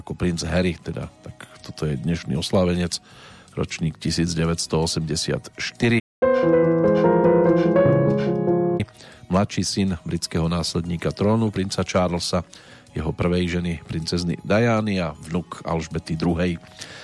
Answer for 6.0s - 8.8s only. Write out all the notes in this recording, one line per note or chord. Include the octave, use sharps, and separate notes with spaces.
B3 C5
E3
B4
E3
G#3 C5
F3 A#4
F3 B4
E3 C5
G#3
C#5
C#3
G#3
F3
F3